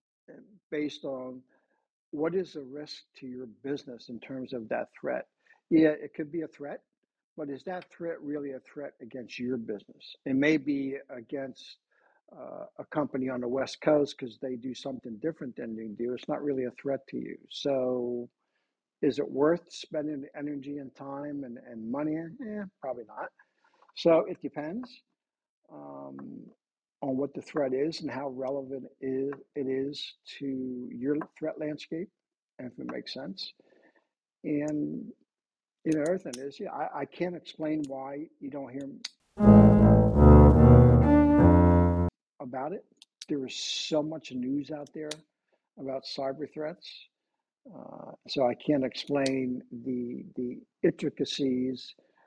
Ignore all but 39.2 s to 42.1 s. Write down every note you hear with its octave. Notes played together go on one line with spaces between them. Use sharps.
A1 G#3
A1
D2 B2
D#2 B2
D4
F2